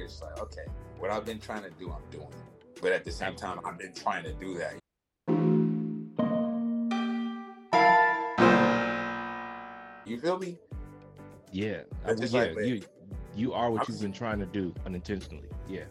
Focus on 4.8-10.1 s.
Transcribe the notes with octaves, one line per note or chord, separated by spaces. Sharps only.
E3 A3 D4 E4 F#4 G#4
A#3 D#5 C6
G4
E4 A#4 E5 F5 A5 B5
B1 A#2 C5